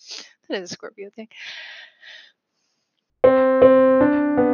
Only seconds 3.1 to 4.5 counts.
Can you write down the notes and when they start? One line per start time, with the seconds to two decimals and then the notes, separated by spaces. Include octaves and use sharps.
3.24 C4
3.62 C4
4.01 D4
4.37 B3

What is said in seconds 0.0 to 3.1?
that is a Scorpio thing.